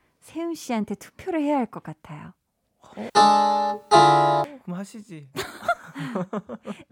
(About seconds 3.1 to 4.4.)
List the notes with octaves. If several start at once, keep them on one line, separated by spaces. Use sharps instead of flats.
G#3 D4 G#4 A4
D3 E4 F4 G#4